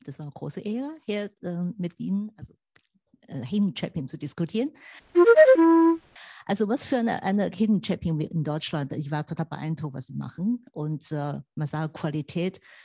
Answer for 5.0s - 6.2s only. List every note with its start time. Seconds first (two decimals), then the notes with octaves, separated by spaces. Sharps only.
5.15 F4
5.26 A#4
5.36 D#5
5.46 C5
5.57 E4